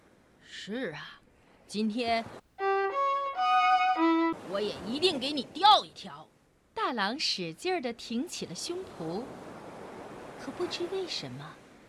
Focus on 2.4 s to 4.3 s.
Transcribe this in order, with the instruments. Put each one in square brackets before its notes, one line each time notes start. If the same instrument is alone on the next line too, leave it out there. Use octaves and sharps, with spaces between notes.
[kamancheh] G4
C#5
F#5 D#6
E4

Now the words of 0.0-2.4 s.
是啊，今天